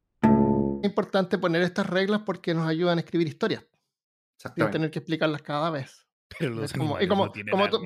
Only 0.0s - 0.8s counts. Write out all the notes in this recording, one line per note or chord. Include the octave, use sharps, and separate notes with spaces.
C#2 A2